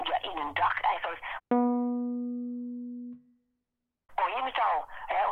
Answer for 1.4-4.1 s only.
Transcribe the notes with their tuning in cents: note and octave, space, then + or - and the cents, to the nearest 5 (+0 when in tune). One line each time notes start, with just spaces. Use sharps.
B3 -25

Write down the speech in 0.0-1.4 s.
ja, in een dag eigenlijk